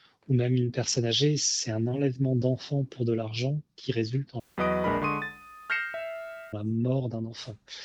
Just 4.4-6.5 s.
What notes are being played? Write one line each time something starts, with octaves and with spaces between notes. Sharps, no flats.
E2 F#3 B4 D#5 D#6 D7
A#1 G#3 D4 A#4 B5
D3 G#3 C6 C#6 D#6 D#7
A6
F6 G6 A#6 C7 C#7 E7
E5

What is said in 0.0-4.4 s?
ou même une personne âgée, c'est un enlèvement d'enfant pour de l'argent qui résulte en